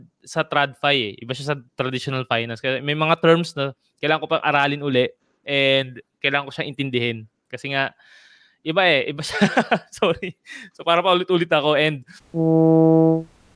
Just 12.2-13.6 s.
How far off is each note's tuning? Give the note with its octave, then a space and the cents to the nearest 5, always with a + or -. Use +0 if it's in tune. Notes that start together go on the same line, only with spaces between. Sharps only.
E3 -35